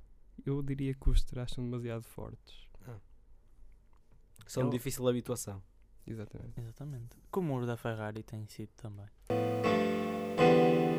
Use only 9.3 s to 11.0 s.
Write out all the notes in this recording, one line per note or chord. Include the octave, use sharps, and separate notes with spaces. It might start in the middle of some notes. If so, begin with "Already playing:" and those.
Already playing: A2 F3 B3
G2 F3 A3
E2 D3 G3 B3 C5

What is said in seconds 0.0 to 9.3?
Eu diria que os trás são demasiado fortes. que são Eu- de difícil habituação? Exatamente. Exatamente. Como o da Ferrari tem sido também.